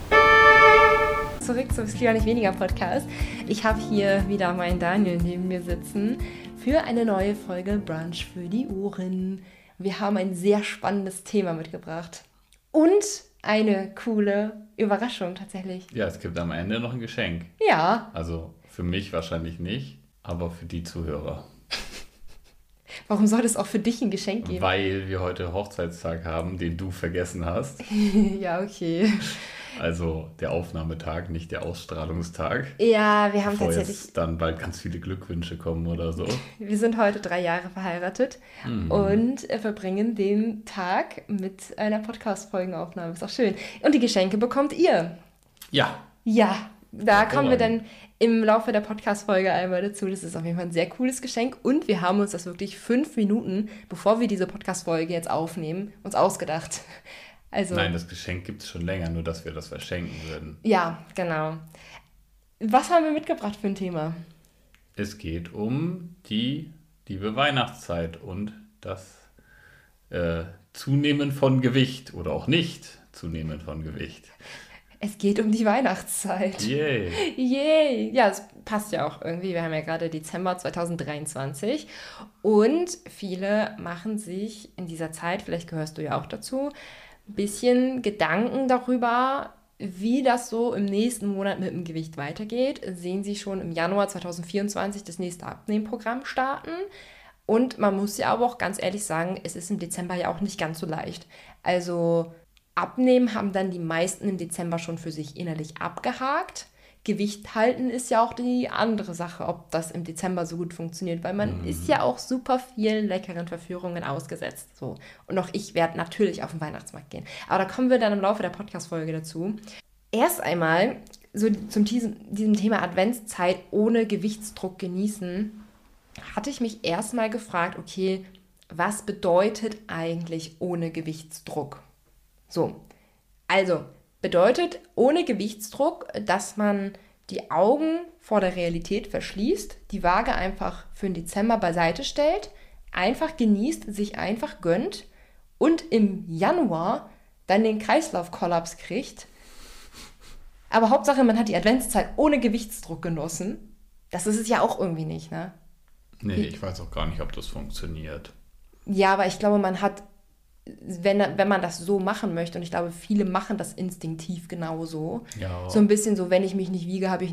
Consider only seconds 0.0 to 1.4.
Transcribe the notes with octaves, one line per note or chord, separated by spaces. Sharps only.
A4 D5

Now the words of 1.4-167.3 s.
zurück zum Missklingern nicht weniger Podcast. Ich habe hier wieder meinen Daniel neben mir sitzen für eine neue Folge Brunch für die Ohren. Wir haben ein sehr spannendes Thema mitgebracht. Und eine coole Überraschung tatsächlich. Ja, es gibt am Ende noch ein Geschenk. Ja. Also für mich wahrscheinlich nicht, aber für die Zuhörer. Warum soll es auch für dich ein Geschenk geben? Weil wir heute Hochzeitstag haben, den du vergessen hast. ja, okay. Also der Aufnahmetag, nicht der Ausstrahlungstag. Ja, wir haben Bevor tatsächlich. Jetzt dann bald ganz viele Glückwünsche kommen oder so. Wir sind heute drei Jahre verheiratet Mhm. und verbringen den Tag mit einer Podcast-Folgenaufnahme. Ist auch schön. Und die Geschenke bekommt ihr. Ja, Ja, da Hervorragend. kommen wir dann im Laufe der Podcast-Folge einmal dazu. Das ist auf jeden Fall ein sehr cooles Geschenk. Und wir haben uns das wirklich fünf Minuten, bevor wir diese Podcast-Folge jetzt aufnehmen, uns ausgedacht. Also, nein, das Geschenk gibt es schon länger, nur dass wir das verschenken würden. ja, genau. Was haben wir mitgebracht für ein Thema? Es geht um die liebe Weihnachtszeit und das äh, Zunehmen von Gewicht oder auch nicht Zunehmen von Gewicht. Es geht um die Weihnachtszeit. Yay! Yay! Ja, es passt ja auch irgendwie. Wir haben ja gerade Dezember 2023 und viele machen sich in dieser Zeit, vielleicht gehörst du ja auch dazu, ein bisschen Gedanken darüber, wie das so im nächsten Monat mit dem Gewicht weitergeht. Sehen sie schon im Januar 2024 das nächste Abnehmprogramm starten. Und man muss ja aber auch ganz ehrlich sagen, es ist im Dezember ja auch nicht ganz so leicht. Also abnehmen haben dann die meisten im Dezember schon für sich innerlich abgehakt. Gewicht halten ist ja auch die andere Sache, ob das im Dezember so gut funktioniert, weil man ist ja auch super vielen leckeren Verführungen ausgesetzt. So. Und auch ich werde natürlich auf den Weihnachtsmarkt gehen. Aber da kommen wir dann im Laufe der Podcast-Folge dazu. Erst einmal so zum diesem, diesem Thema Adventszeit ohne Gewichtsdruck genießen, hatte ich mich erstmal gefragt, okay, was bedeutet eigentlich ohne Gewichtsdruck? So, also bedeutet ohne Gewichtsdruck, dass man die Augen vor der Realität verschließt, die Waage einfach für den Dezember beiseite stellt, einfach genießt, sich einfach gönnt und im Januar dann den Kreislaufkollaps kriegt. Aber Hauptsache, man hat die Adventszeit ohne Gewichtsdruck genossen. Das ist es ja auch irgendwie nicht, ne? Nee, ich weiß auch gar nicht, ob das funktioniert. Ja, aber ich glaube, man hat, wenn, wenn man das so machen möchte, und ich glaube, viele machen das instinktiv genauso, Ja. so ein bisschen so, wenn ich mich nicht wiege, habe ich